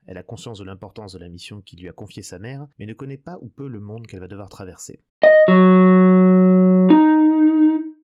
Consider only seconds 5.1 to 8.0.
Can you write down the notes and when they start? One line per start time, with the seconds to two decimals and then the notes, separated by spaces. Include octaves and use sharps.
5.23 D#5
5.48 F#3
6.90 D#4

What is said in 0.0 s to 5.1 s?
Elle a conscience de l'importance de la mission qui lui a confiée sa mère, mais ne connaît pas ou peu le monde qu'elle va devoir traverser.